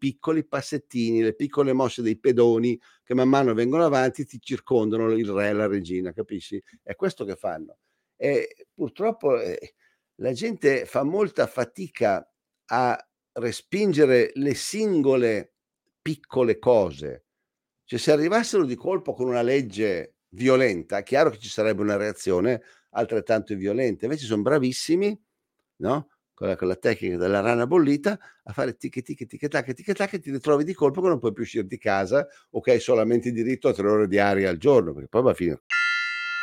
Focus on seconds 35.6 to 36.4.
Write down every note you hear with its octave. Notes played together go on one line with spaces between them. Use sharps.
F6 A6 B6 C7 E7 F7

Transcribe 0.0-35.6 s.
piccoli passettini, le piccole mosse dei pedoni che man mano vengono avanti ti circondano il re e la regina, capisci? È questo che fanno. E purtroppo eh, la gente fa molta fatica a respingere le singole piccole cose. Cioè, se arrivassero di colpo con una legge violenta, è chiaro che ci sarebbe una reazione altrettanto violenta. Invece sono bravissimi, no? Con la, con la tecnica della rana bollita, a fare tic tic tic tac tic tac e ti ritrovi di colpo che non puoi più uscire di casa o che hai solamente diritto a tre ore di aria al giorno, perché poi va a finire